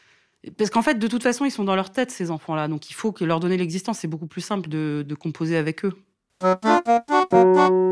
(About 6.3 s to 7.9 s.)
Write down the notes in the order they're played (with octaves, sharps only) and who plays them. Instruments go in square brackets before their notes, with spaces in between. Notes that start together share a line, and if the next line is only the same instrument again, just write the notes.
[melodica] F#3
A3 D4 F4
A#3
D4 F#4
[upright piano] F#3 [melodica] A#3
[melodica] D4 F#4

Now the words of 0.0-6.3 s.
Parce qu'en fait, de toute façon, ils sont dans leur tête, ces enfants-là. Donc, il faut que leur donner l'existence. C'est beaucoup plus simple de, de composer avec eux.